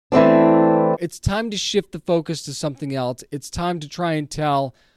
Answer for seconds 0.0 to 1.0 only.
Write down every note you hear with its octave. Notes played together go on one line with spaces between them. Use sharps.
E3 A3 C4 D4